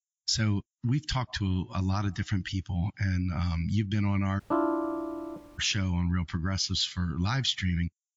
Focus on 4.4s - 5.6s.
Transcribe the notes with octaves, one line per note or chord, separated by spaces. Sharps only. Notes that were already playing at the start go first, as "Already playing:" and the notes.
D4 E4 F4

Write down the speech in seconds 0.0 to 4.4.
So we've talked to a lot of different people, and um, you've been on our